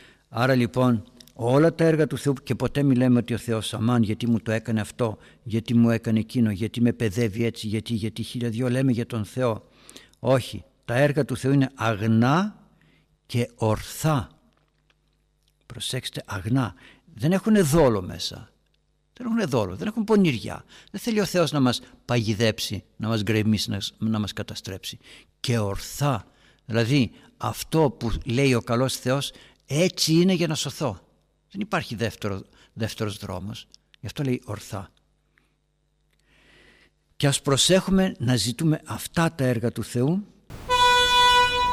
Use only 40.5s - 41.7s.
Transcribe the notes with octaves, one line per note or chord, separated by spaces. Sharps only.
B4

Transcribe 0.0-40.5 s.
Άρα λοιπόν όλα τα έργα του Θεού και ποτέ μιλάμε ότι ο Θεός αμάν γιατί μου το έκανε αυτό, γιατί μου έκανε εκείνο, γιατί με παιδεύει έτσι, γιατί, γιατί χίλια δυο λέμε για τον Θεό. Όχι, τα έργα του Θεού είναι αγνά και ορθά. Προσέξτε, αγνά. Δεν έχουν δόλο μέσα. Δεν έχουν δόλο, δεν έχουν πονηριά. Δεν θέλει ο Θεός να μας παγιδέψει, να μας γκρεμίσει, να, να μας καταστρέψει. Και ορθά. Δηλαδή αυτό που λέει ο καλός Θεός έτσι είναι για να σωθώ. Δεν υπάρχει δεύτερο, δεύτερος δρόμος. Γι' αυτό λέει ορθά. Και ας προσέχουμε να ζητούμε αυτά τα έργα του Θεού,